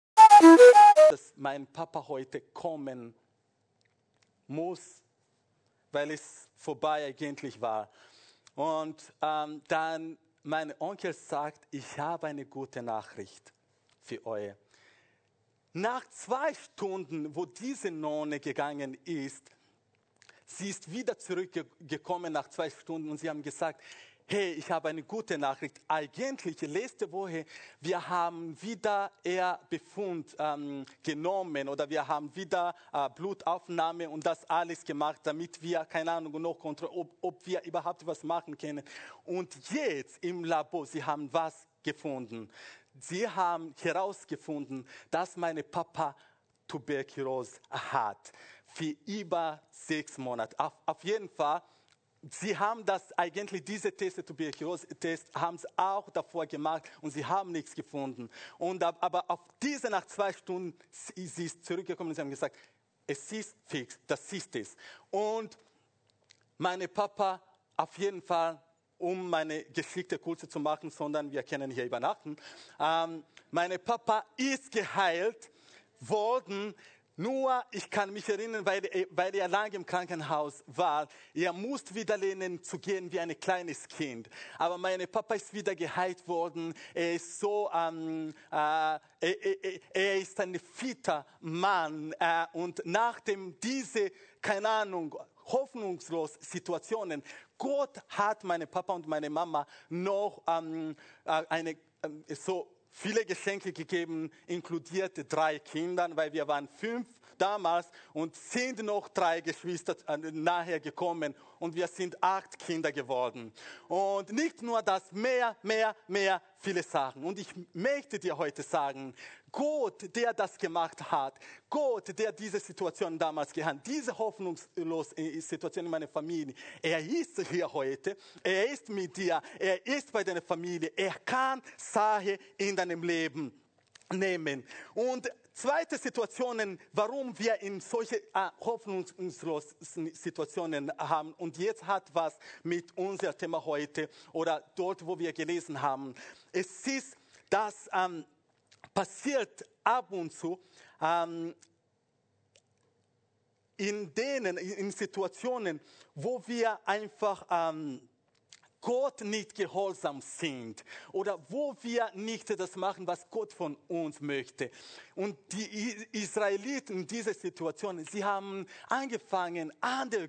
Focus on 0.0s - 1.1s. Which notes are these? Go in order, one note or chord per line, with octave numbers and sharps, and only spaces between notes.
A5
G#5
E4
B4
G#5
D#5